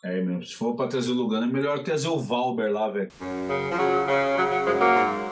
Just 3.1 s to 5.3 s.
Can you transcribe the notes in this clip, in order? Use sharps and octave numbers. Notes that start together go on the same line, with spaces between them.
F#2
C#3
F3
C#3 F#3
C#3
C#3 F#3
F#3
F#2 F3 G#3
F#3 A#3
G#2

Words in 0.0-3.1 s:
É, meu, se for pra trazer o Lugano, é melhor trazer o Valber lá, velho,